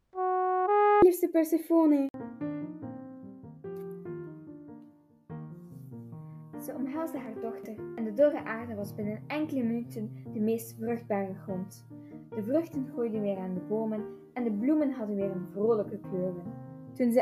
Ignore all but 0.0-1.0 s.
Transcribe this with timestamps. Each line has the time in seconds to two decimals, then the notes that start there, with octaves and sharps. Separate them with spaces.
0.16 F#4
0.68 G#4